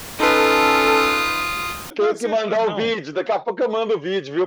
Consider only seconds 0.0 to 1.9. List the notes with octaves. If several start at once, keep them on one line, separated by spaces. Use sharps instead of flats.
C#4 D#4 F4 A4 B4 D#6